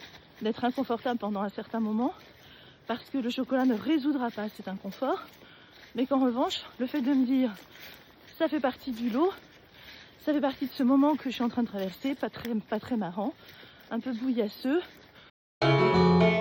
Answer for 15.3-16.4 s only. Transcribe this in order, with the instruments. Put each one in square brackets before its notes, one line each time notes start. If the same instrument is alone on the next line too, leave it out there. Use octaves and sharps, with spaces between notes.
[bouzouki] C#3 [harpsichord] E4 F4
[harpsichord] F#3 A3
F2 F#4 D6
[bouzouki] A3 [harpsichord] F4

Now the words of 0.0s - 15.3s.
d'être inconfortable pendant un certain moment parce que le chocolat ne résoudra pas cet inconfort. Mais qu'en revanche, le fait de me dire ça fait partie du lot, ça fait partie de ce moment que je suis en train de traverser, pas très, pas très marrant, un peu bouillasseux,